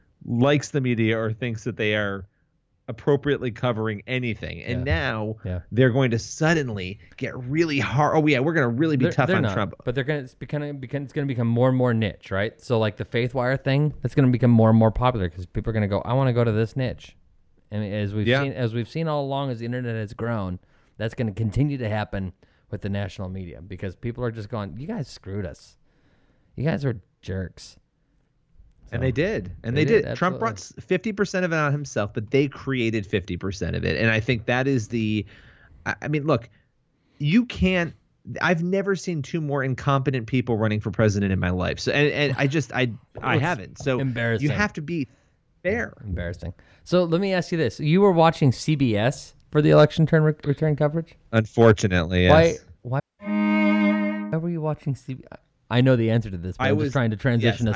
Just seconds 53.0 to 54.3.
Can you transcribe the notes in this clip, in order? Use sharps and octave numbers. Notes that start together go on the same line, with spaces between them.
G#3 D#4